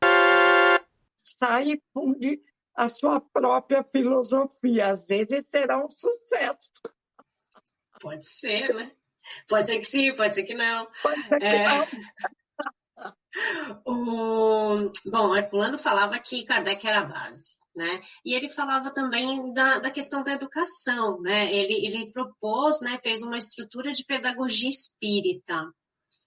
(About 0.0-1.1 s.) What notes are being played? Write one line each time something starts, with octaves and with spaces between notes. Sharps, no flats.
F4 G4 C5 C#5 F5 A5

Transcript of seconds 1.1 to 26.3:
Sai e funde a sua própria filosofia. Às vezes será um sucesso. Pode ser, né? Pode ser que sim, pode ser que não. Pode ser que é... não. o... Bom, Herculano falava que Kardec era a base, né? E ele falava também da, da questão da educação, né? Ele, ele propôs, né, fez uma estrutura de pedagogia espírita,